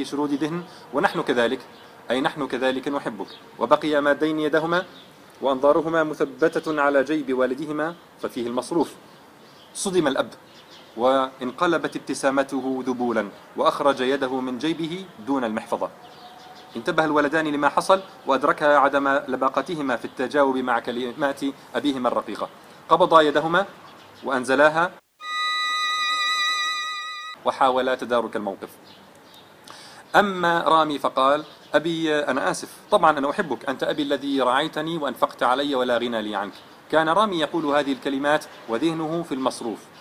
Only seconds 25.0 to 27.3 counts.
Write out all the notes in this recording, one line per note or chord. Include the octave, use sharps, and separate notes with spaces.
D#6 B6